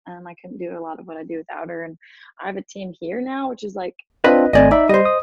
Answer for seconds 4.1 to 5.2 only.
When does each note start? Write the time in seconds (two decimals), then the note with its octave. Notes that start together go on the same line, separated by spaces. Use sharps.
4.24 C4 D4 F4 B4 D#5 B5
4.53 G#1 A3 C4 D5 D#5 G#5
4.71 D#4 D5 E5 B5
4.89 G3 C5 D#5
5.05 D#6